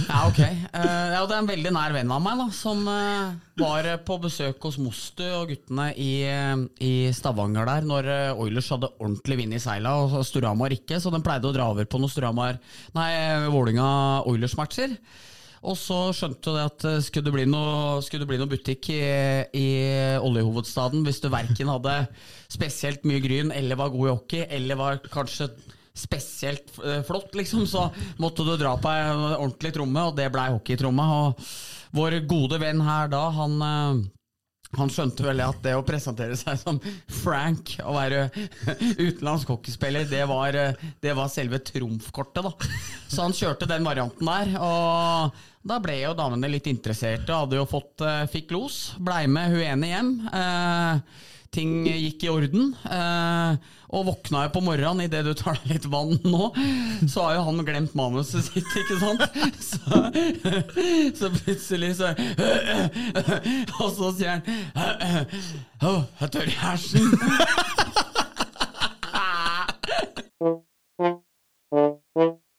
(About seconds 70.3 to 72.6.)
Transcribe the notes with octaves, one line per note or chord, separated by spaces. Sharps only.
E3
F3
D3
E3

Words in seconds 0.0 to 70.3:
Ja, ok. Uh, ja, det er en veldig nær venn av meg da, som uh, var på besøk hos Mostu og guttene i, eh, i Stavanger der når uh, Oilers hadde ordentlig vind i seila, og Storhamar ikke, så den pleide å dra over på noen Storhamar Nei, Vålinga-Oilers-matcher. Og så skjønte du at eh, skulle det bli noe, det bli noe butikk i, i oljehovedstaden hvis du verken hadde spesielt mye gryn eller var god i hockey, eller var kanskje spesielt eh, flott, liksom, så måtte du dra på ei ordentlig tromme, og det blei hockeytromme. Og vår gode venn her da, han eh, Han skjønte vel at det å presentere seg som Frank og være utenlandsk hockeyspiller, det var, det var selve trumfkortet, da. Så han kjørte den varianten der. Og da ble jo damene litt interesserte, hadde jo fått eh, fikk los. Blei med hun ene hjem. Eh, ting gikk i orden. Eh, og våkna jo på morgenen idet du tar deg litt vann nå, så har jo han glemt manuset sitt, ikke sant? Så, så plutselig så Og så sier han Å, jeg tør i hersen.